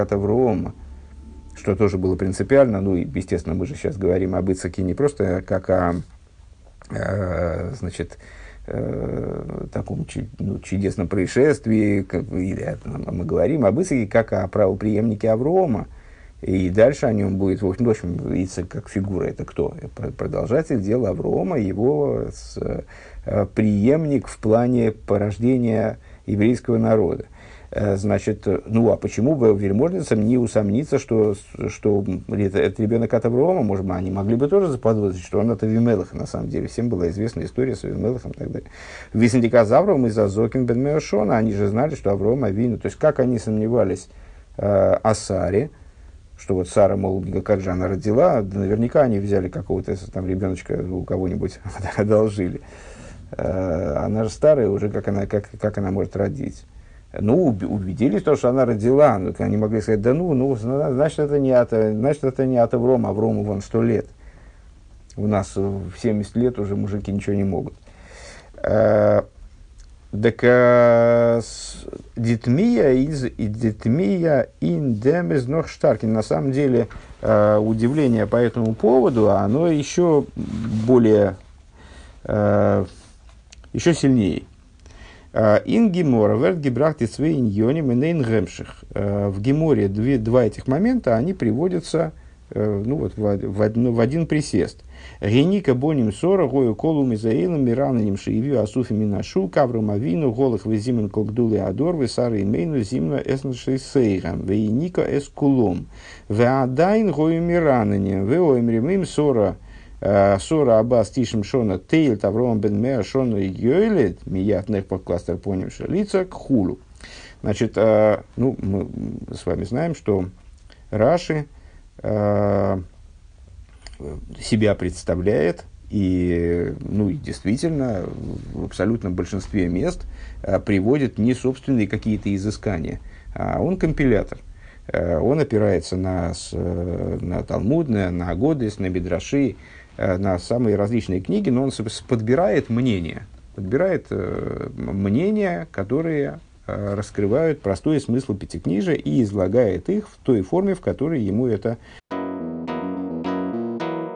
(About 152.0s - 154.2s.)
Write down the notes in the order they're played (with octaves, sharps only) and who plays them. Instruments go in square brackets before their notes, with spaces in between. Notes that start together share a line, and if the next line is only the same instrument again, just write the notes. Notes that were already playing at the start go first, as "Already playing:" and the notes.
[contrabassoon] F#2 [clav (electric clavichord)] F#3 A#3 E4 B4 D#5
[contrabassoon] E2
[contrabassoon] E2 [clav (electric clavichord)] F#3 A#3 E4 B4 D#5
[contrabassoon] F#2
F#2
E2
[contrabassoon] F#2 [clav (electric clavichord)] F#3 A#3 E4 B4 D#5
[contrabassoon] A#2
[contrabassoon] E3 [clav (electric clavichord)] F#3 A#3 E4 B4 D#5